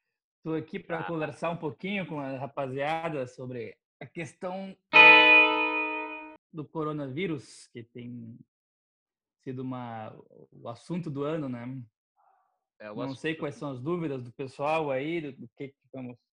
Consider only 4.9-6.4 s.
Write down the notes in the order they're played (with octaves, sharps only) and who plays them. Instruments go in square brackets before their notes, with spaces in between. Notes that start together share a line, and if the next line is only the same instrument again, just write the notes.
[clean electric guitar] D#4 A4 B4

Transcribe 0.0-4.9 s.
Estou aqui para ah. conversar um pouquinho com a rapaziada sobre a questão